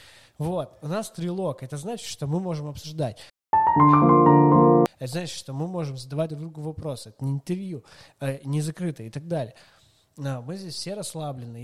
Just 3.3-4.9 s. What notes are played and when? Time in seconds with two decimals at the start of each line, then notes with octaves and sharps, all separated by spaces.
3.53 A5
3.67 A#5
3.76 D3 C6
3.93 D6
4.02 F3 A#3
4.09 C6
4.26 D3 A#5
4.52 F3 A#3 C6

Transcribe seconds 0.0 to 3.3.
Вот, у нас трилог. Это значит, что мы можем обсуждать.